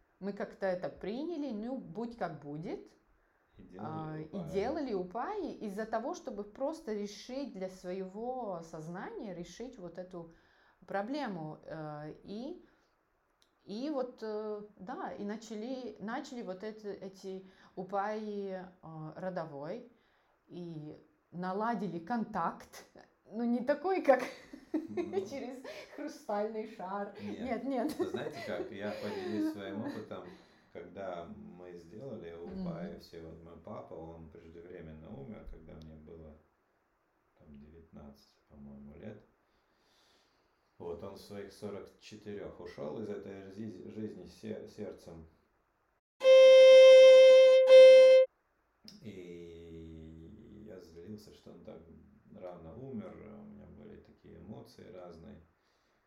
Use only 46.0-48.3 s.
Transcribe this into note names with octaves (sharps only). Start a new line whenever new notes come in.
C5
C5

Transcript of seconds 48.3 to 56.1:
И я злился, что он так рано умер, у меня были такие эмоции разные,